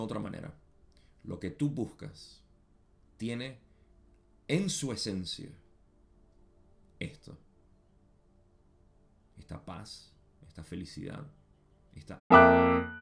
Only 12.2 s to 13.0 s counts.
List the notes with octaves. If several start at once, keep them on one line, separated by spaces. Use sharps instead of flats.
F2 A#3 E5 G5 D6 F#6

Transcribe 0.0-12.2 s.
de otra manera, lo que tú buscas tiene en su esencia esto. Esta paz, esta felicidad, esta